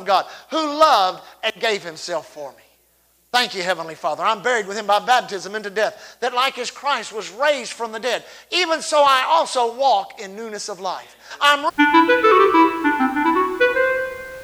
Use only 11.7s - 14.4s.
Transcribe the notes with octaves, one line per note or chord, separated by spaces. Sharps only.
D4
E4
B4
A4
F#4
G4
E4
D4
C4
D4
E4
F#4
B4
C5